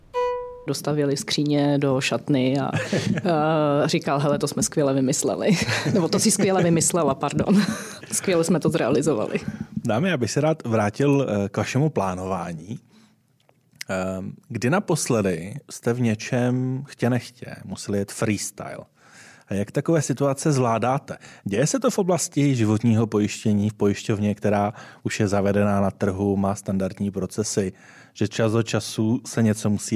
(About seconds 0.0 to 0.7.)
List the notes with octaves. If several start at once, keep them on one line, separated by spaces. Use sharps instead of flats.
B4